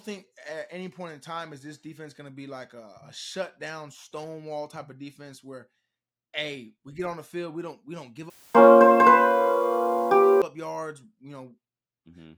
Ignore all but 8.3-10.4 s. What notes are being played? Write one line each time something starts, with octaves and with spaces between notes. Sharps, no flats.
A#3 C#4 F4 C5
C5
C5
B4
G4